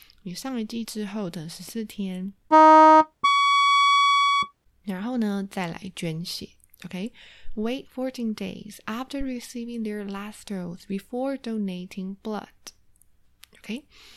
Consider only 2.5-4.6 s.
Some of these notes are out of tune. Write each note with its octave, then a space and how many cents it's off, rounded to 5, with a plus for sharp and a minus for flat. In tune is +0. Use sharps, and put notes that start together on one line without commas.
D#4 +10
C#6 +30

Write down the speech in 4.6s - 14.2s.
然后呢再来捐血。OK，Wait 14 days after receiving their last dose before donating blood. OK，